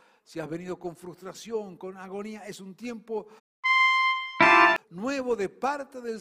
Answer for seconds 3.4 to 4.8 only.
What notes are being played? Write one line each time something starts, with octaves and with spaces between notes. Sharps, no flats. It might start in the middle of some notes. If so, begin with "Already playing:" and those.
C6
E4 F4 G4 A5